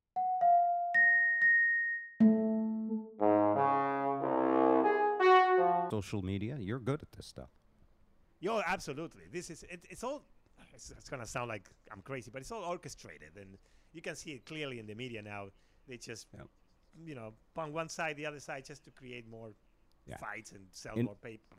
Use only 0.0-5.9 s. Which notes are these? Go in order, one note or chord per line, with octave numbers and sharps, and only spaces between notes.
F#5
F5
A#6
A#6
A3
G#2
C#3
C2
G#4
F#4
F3